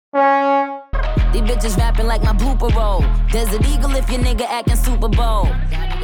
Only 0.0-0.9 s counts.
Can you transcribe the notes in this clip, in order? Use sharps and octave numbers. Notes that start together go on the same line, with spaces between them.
C#4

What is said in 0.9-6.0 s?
These bitches rapping like my blooper roll. Desert Eagle if your nigga acting Super Bowl.